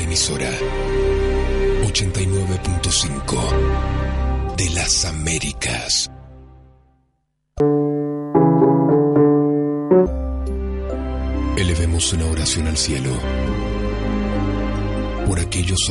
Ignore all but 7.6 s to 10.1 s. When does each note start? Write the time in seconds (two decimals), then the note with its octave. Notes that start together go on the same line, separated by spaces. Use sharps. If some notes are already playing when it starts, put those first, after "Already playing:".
Already playing: D3
8.35 C#3 E3
8.61 C#3 E3
8.89 D3
9.16 D3
9.91 F#3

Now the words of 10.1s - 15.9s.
Elevemos una oración al cielo por aquellos